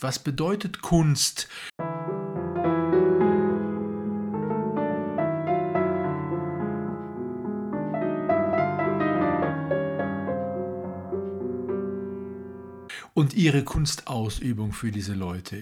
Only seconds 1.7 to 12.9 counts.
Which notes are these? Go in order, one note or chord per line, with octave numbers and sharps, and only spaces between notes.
D3 E3 E4
G3
F2
F4
E3 E4
F#3 G3 F#4
G#2 G#3 G#4
E3
G#3
G#2
D#3 A4
A#4
A3 A4
F#3
D4 D5
F#2
D#3 E4 E5
F#3 F4 F5
F#2 E4 E5
D3
F3
G#3
G#3
B2
G#3
D#3 D4 D5
E5
F#3 D#4 D#5
G2 E4 E5
E5
D3 F4 F5
E4 E5
G3
D#4 D#5
F2
D4 D5
D#3 C#4 C#5
G3 C#4 C#5
G2 C#4 C#5
C#3 C4 C5
F#3
F#2
G3
B2
G3